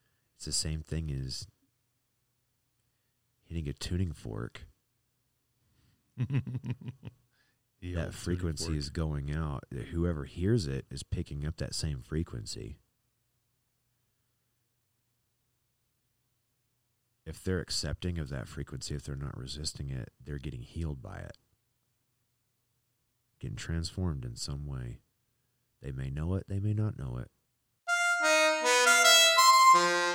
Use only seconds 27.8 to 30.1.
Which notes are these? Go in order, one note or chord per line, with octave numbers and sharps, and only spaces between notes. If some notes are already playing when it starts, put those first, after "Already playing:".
F5
D#4
B3
F5
E5
C6
C6
F3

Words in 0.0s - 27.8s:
It's the same thing as hitting a tuning fork. That frequency fork. is going out. Whoever hears it is picking up that same frequency. If they're accepting of that frequency, if they're not resisting it, they're getting healed by it, getting transformed in some way. They may know it, they may not know it.